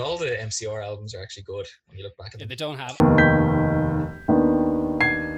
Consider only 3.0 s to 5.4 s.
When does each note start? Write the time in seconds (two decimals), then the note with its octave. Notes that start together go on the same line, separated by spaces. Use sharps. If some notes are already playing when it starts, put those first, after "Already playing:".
Already playing: F1 D#2 D#3 B3
3.18 G6 B6
4.28 D#2 D#3 B3 D4
5.01 G#6 C7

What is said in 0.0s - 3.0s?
All the MCR albums are actually good when you look back at them. Yeah, they don't have.